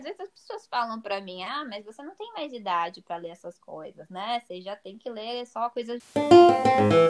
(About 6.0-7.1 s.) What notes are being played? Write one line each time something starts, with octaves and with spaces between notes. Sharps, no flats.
D4
F4
C4
C4
G#2
E3